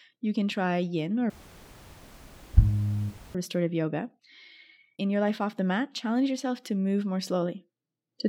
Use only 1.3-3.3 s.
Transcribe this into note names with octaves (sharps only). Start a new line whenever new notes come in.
G#2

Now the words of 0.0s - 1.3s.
you can try yin or